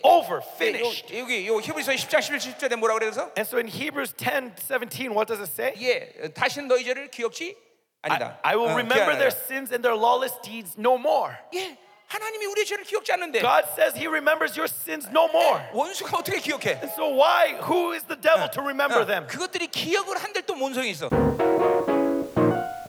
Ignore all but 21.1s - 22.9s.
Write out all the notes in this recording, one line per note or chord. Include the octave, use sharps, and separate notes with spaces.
G#1 D2 B3 C4 A#4
E4 F#4 A#4 C#5 E5 F5
F4 F#4 A#4 C#5 D#5
C#4 E4 G#4 B4 C#5
A#2 D#3 F3 D#4 C5 C#5
F5 F#5